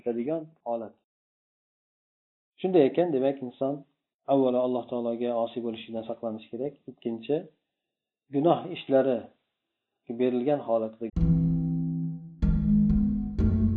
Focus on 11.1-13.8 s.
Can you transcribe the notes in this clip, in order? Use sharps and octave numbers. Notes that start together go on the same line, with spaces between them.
E3 C4
D#3 G#3
B3
F#1 A3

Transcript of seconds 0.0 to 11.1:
ketadigan holat. Shunday ekan demak inson avvalo alloh taologa osiy bo'lishlikdan saqlanish kerak. Ikkinchi gunoh ishlari berilgan holatida